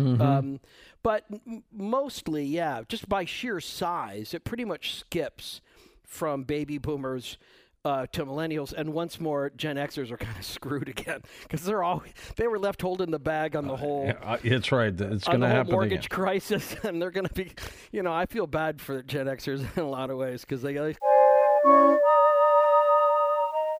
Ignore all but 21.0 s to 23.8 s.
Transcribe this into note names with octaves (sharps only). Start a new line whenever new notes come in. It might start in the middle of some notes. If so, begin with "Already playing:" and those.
C5 D5 G#5
C#4 E4 C#6
A#5 D#6
D#5 A#5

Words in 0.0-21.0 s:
Mm-hmm. Um, but m- mostly, yeah, just by sheer size, it pretty much skips from baby boomers uh, to millennials, and once more, Gen Xers are kind of screwed again because they're all they were left holding the bag on the whole. Uh, it's right. It's going to happen. Mortgage again. crisis, and they're going to be. You know, I feel bad for Gen Xers in a lot of ways because they